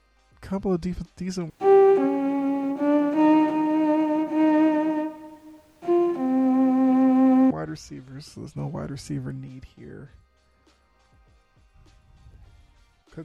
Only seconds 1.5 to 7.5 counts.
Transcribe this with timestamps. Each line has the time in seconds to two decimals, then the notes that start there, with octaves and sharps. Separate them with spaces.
1.62 G4
2.02 C#4
2.78 D4
3.16 D#4
3.54 D#4
4.30 D#4
5.84 F4
6.22 C4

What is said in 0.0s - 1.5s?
couple of def- decent